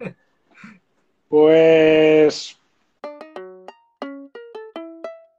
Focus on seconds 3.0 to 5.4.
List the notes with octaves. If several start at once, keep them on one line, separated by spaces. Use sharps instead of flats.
D4
D#4
F#3
A#5
C#4
A#4
A4
E4
E5